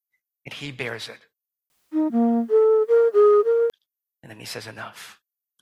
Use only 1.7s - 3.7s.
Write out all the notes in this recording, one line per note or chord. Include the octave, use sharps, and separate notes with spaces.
D#4
A#3
A4
A#4
G#4
A#4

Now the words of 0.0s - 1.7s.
And he bears it.